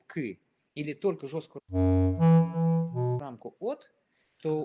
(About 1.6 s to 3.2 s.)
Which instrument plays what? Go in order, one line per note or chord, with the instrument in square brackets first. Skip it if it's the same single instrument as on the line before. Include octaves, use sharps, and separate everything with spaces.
[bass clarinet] F#2
E3
E3
B2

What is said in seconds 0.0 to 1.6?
к или только жесткую